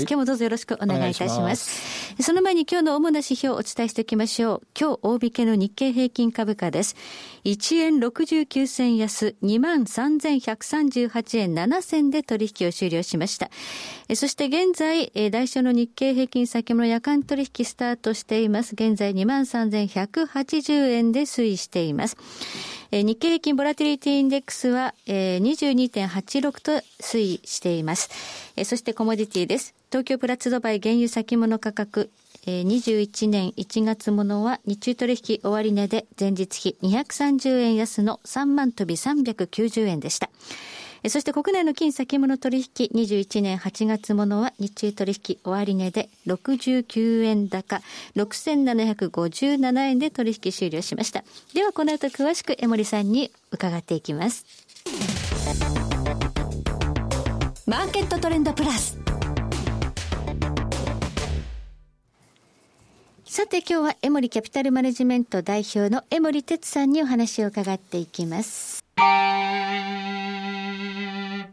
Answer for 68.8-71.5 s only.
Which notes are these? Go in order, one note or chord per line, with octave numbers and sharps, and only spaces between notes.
G3 G5 A#5 D6 D7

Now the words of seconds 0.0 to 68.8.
はい、今日もどうぞよろしくお願いいたします。その前に今日の主な指標をお伝えしておきましょう。今日大引けの日経平均株価です。1円69銭安、23,138円7銭で取引を終了しました。そして現在、来週の日経平均先物夜間取引スタートしています。ます。現在23,180円で推移しています。え、日経平均ボラティリティインデックスは、えー、22.86と推移しています。え、そしてコモディティです。東京プラツドバイ原油先物価格、えー、21年1月ものは日中取引終値で前日比230円安の3万飛び390円でした。そして国内の金先物取引21年8月ものは日中取引終値で69円高 6757円で取引終了しました。ではこの後詳しく江森さんに伺っていきます。マーケットトレンドプラス。さて今日はエモリキャピタルマネジメント代表の江森哲さんにお話を伺っていきます。